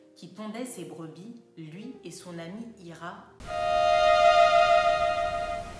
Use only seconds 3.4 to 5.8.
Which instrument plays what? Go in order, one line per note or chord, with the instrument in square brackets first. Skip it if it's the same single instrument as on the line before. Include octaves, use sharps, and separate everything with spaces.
[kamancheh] D#5 F5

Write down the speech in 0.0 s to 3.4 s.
qui tondaient ses brebis, lui et son ami Ira,